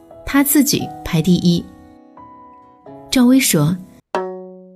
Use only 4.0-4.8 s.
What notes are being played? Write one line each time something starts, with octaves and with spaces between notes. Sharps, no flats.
F#3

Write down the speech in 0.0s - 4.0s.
他自己排第一。”赵薇说